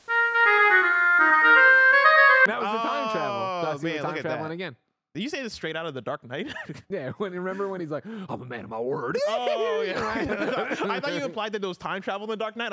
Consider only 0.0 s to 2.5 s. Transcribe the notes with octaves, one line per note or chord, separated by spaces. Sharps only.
A#4
A#4
G#4
G#4
F#4
F4
D#4
D#4
A#4
C5
C#5
D#5
C#5
C5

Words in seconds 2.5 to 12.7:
That was the time travel. Oh, That's me man, time look at traveling that. again. Did you say this straight out of the Dark Knight? Yeah, when remember when he's like, "I'm a man of my word." oh yeah. I thought you implied that there was time travel in the Dark Knight.